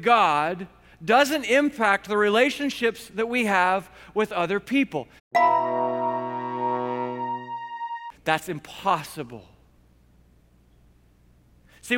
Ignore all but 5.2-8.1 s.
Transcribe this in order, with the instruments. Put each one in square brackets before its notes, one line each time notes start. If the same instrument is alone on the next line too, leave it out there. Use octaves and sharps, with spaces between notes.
[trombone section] B2 [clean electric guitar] E4 [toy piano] F5 B5 [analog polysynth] A#5